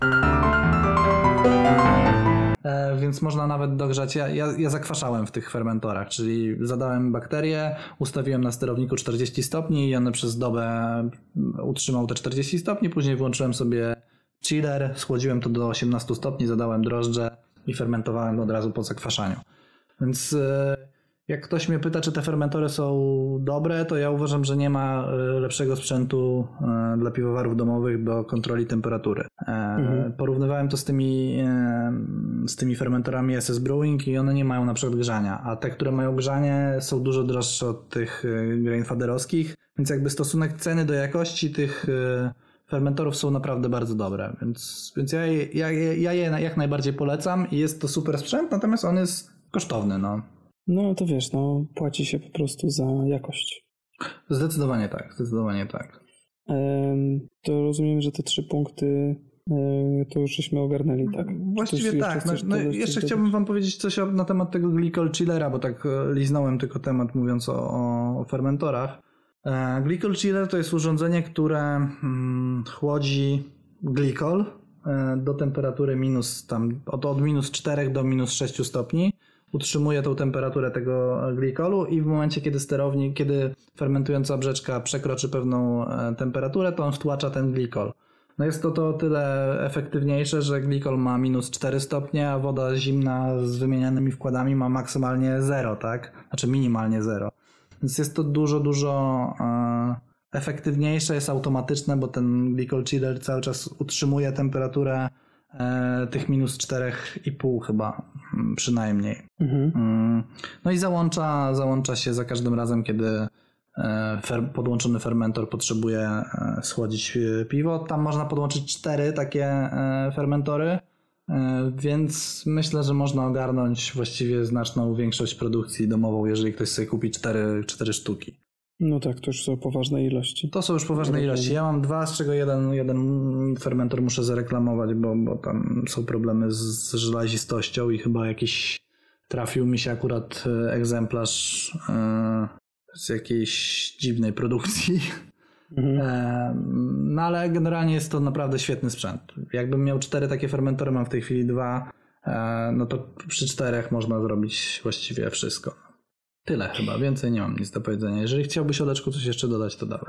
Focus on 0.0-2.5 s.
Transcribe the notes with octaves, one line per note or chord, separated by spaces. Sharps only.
C3 F6
F6
D2 E6
D6
A3 C6
F6
E2
E6
G3 D6
C6
G3
C6
B2 B5
B5
B3
G5
C3 F5
C6
G1
A2 A5
E3 B5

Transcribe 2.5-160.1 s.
więc można nawet dogrzać. Ja, ja, ja zakwaszałem w tych fermentorach, czyli zadałem bakterie, ustawiłem na sterowniku 40 stopni i one przez dobę utrzymał te 40 stopni, później włączyłem sobie chiller, schłodziłem to do 18 stopni, zadałem drożdże i fermentowałem od razu po zakwaszaniu. Więc e, jak ktoś mnie pyta, czy te fermentory są dobre, to ja uważam, że nie ma e, lepszego sprzętu e, dla piwowarów domowych do kontroli temperatury. E, mhm. Porównywałem to z tymi, z tymi fermentorami SS Brewing i one nie mają na przykład grzania, a te, które mają grzanie są dużo droższe od tych grainfaderowskich, więc jakby stosunek ceny do jakości tych fermentorów są naprawdę bardzo dobre, więc, więc ja, ja, ja je jak najbardziej polecam i jest to super sprzęt, natomiast on jest kosztowny, no. No to wiesz, no płaci się po prostu za jakość. Zdecydowanie tak, zdecydowanie tak. To rozumiem, że te trzy punkty e, to już żeśmy ogarnęli, tak? Właściwie tak. No, no jeszcze chciałbym wam powiedzieć coś na temat tego glycol chillera, bo tak e, liznąłem tylko temat mówiąc o, o fermentorach. E, glycol chiller to jest urządzenie, które hmm, chłodzi glikol do temperatury minus tam od, od minus 4 do minus 6 stopni utrzymuje tą temperaturę tego glikolu i w momencie, kiedy sterownik, kiedy fermentująca brzeczka przekroczy pewną e, temperaturę, to on wtłacza ten glikol. No jest to to tyle efektywniejsze, że glikol ma minus 4 stopnie, a woda zimna z wymienianymi wkładami ma maksymalnie 0, tak? Znaczy minimalnie 0. Więc jest to dużo, dużo e, efektywniejsze, jest automatyczne, bo ten glikol chiller cały czas utrzymuje temperaturę tych minus 4,5 chyba mm, przynajmniej. Mhm. Mm. No i załącza, załącza się za każdym razem, kiedy e, podłączony fermentor potrzebuje e, schłodzić e, piwo. Tam można podłączyć cztery takie fermentory, więc myślę, że można ogarnąć właściwie znaczną większość produkcji domową, jeżeli ktoś sobie kupi cztery, cztery sztuki. No tak, to już są poważne ilości. To są już poważne ilości. Ja mam dwa, z czego jeden, jeden fermentor muszę zareklamować, bo, bo tam są problemy z, z żelazistością i chyba jakiś trafił mi się akurat e, egzemplarz e, z jakiejś dziwnej produkcji. Mhm. E, no ale generalnie jest to naprawdę świetny sprzęt. Jakbym miał cztery takie fermentory, mam w tej chwili dwa, e, no to przy czterech można zrobić właściwie wszystko. Tyle chyba, więcej nie mam nic do powiedzenia. Jeżeli chciałbyś Oleczku coś jeszcze dodać, to dawaj.